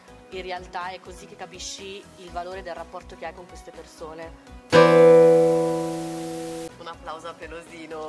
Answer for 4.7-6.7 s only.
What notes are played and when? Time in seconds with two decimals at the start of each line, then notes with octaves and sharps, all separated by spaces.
4.72 E3 B3 C5 D5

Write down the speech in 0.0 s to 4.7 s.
in realtà è così che capisci il valore del rapporto che hai con queste persone.